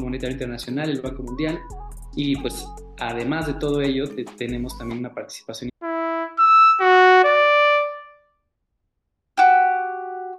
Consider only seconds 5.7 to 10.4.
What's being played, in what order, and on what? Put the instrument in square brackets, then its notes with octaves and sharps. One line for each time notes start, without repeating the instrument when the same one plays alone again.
[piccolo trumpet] E4
E6
F#4
D5
[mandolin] F#4 G4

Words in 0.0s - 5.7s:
Monetario Internacional, el Banco Mundial, y pues además de todo ello tenemos también una participación